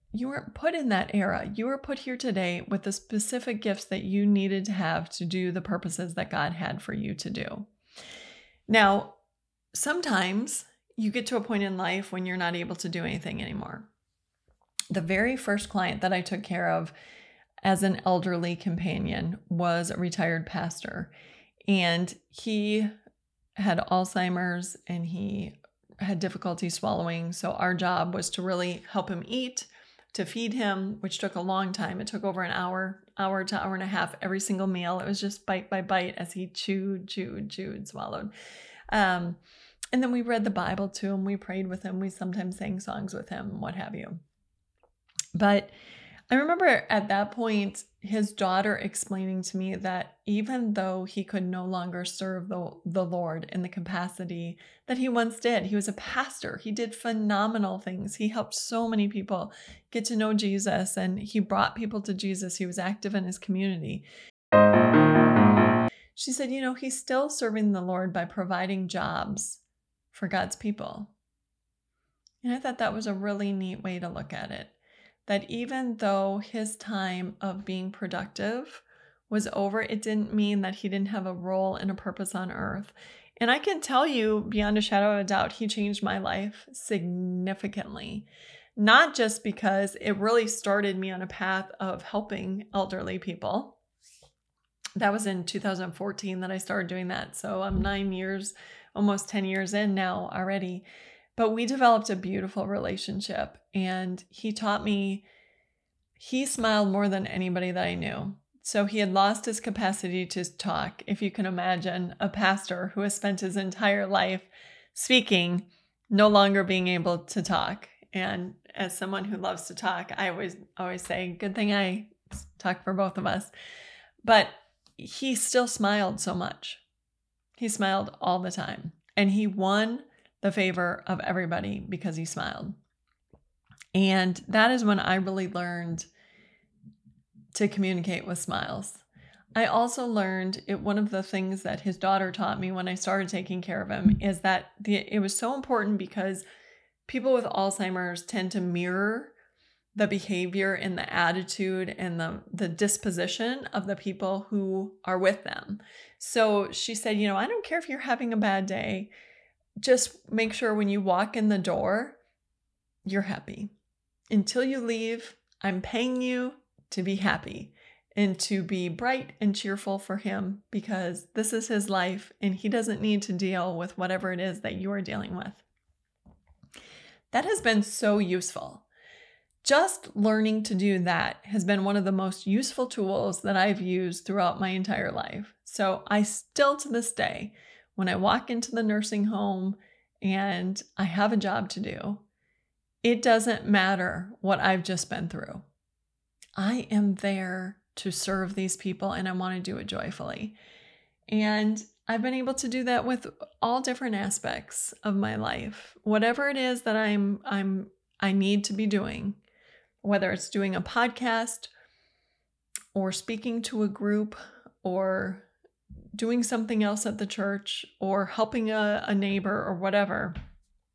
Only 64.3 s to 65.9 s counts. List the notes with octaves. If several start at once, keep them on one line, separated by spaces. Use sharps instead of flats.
G#2 C5 D#5
A#1
D#3
A#1
G#2
A#1